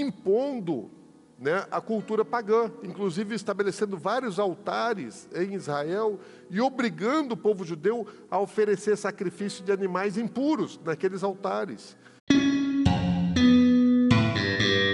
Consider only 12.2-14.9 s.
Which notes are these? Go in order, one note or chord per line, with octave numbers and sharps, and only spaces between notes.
C#4
F2
B3
A2
G2
G2